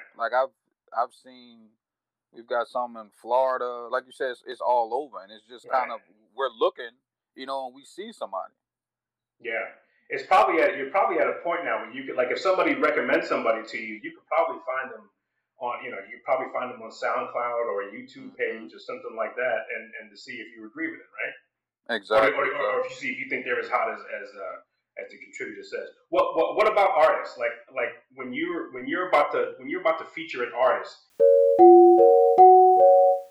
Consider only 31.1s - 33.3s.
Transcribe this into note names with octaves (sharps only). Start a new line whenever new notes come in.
A#4 C#5
F4 F#5
A#4 C#5
F#4 F#5
A#4 C#5